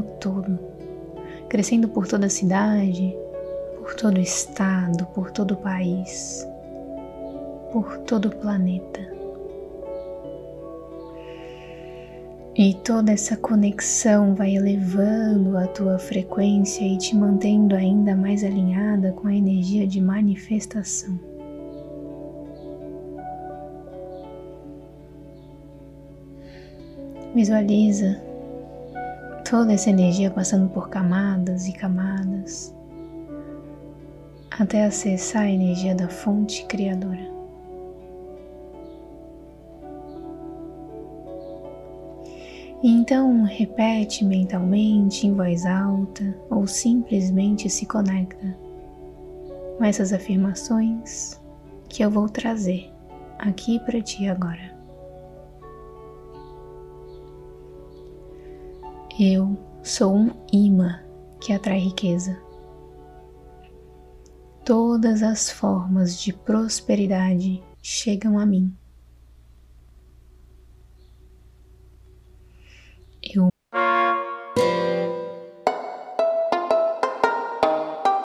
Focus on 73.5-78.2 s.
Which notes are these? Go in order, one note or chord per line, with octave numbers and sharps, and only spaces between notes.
A#3 F4 C#5 C#6
F3 G3 C4 B4
F#5
E5
F4
E5
C5
A#4
D#3
G4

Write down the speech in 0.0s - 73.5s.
o todo, crescendo por toda a cidade, por todo o estado, por todo o país, por todo o planeta. E toda essa conexão vai elevando a tua frequência e te mantendo ainda mais alinhada com a energia de manifestação. Visualiza toda essa energia passando por camadas e camadas até acessar a energia da fonte criadora. Então repete mentalmente em voz alta ou simplesmente se conecta com essas afirmações que eu vou trazer aqui para ti agora. Eu sou um imã que atrai riqueza. Todas as formas de prosperidade chegam a mim Eu